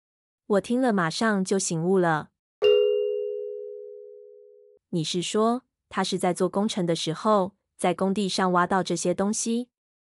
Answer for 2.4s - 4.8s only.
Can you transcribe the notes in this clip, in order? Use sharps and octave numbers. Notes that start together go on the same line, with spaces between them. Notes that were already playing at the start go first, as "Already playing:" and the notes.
G#4 B4 F7